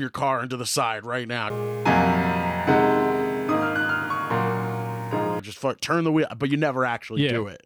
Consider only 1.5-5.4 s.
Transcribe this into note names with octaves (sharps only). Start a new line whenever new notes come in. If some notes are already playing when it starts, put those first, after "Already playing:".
Already playing: A#2 G#3
F2 C3 F#3 A#3 G#5
C3 D#3 G#3 F#5
G#2 D#3 A#3 D#6
F6
F#6
F6
C#6
A#2 F#3 A#3 C6
G#2 F3 G#3 A#5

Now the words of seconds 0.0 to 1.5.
your car into the side right now.